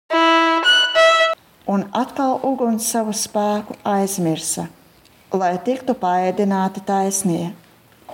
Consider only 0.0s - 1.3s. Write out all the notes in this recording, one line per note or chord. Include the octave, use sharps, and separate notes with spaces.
E4
F#6
E5